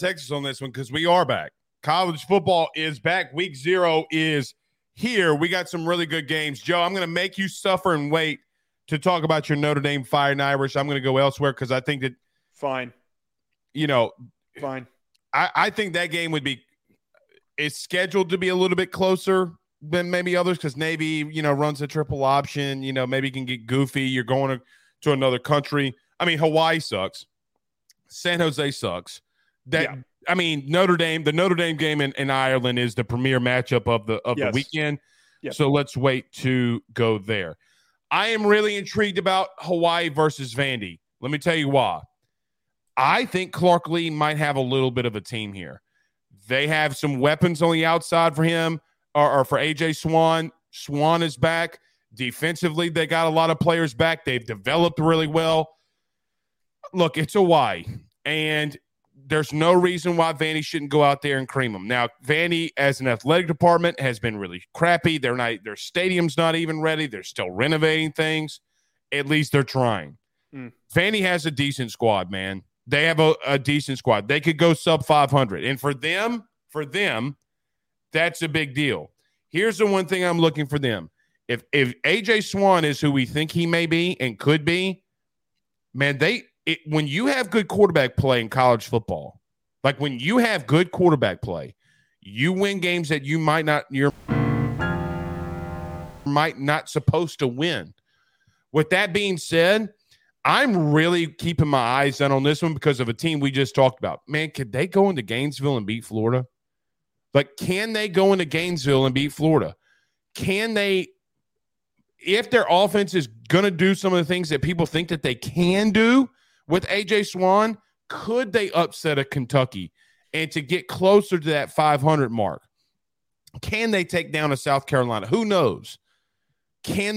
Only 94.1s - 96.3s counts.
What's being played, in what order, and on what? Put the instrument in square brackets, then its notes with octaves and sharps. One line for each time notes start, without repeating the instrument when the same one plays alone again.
[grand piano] D2 A#2 C#3
D#1 F2 F3 F6 G#6